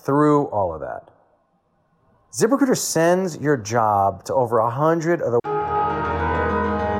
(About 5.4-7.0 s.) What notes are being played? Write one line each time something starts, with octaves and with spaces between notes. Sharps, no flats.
D#3 G#4
E1
G#4
E1
D#3 A#4
E2 A#4
E1 B4
G#3 D#5
G#3
G#2
G#3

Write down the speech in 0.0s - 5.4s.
through all of that. ZipRecruiter sends your job to over 100 of the